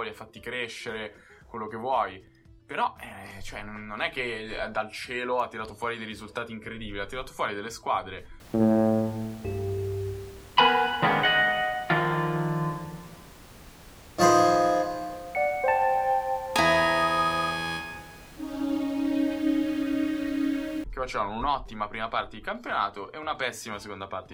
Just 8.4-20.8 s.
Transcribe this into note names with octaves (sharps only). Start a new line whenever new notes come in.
A2
B1 G2 G4
B3 A#4 B4 G#5 B5
D3 D#3 G#3 A#3 B3 C#4
D#5 F#5
D3 D#3 F3 F4
D#3 F3 G#4 B4 C5
D5 F#5 C#7
C5 G5 A5
E2 E4 G#5 A#5 D#6
C#4 D#4